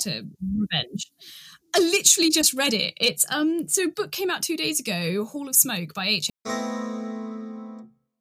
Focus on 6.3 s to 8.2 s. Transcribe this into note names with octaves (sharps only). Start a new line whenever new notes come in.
A3 B3 C4 E4 D#5